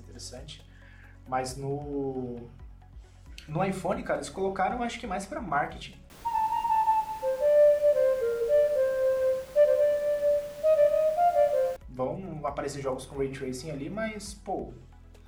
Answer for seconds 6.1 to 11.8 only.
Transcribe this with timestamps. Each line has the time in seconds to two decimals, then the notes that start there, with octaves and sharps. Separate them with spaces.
6.25 A#5
6.33 A5
6.51 A#5
6.69 A5
6.87 A5
7.22 C5
7.40 D5
7.83 D5
7.94 C5
8.21 A#4
8.48 D5
8.75 C5
9.55 D5
9.66 C5
9.77 D5
10.63 D#5
10.77 D5
10.90 D#5
11.16 F5
11.35 D5
11.52 C5